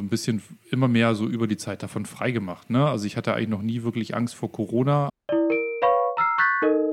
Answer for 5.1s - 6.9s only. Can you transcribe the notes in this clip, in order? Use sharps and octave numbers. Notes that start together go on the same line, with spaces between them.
E4 D5
A#4 D7
B4 C#5 F5 B5 C#6
A#5 E6 F6 C7
C#6 F#6 G6 A6 B6
D#4 A4 A#4 D#5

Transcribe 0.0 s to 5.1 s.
ein bisschen immer mehr so über die Zeit davon freigemacht. Ne? Also ich hatte eigentlich noch nie wirklich Angst vor Corona.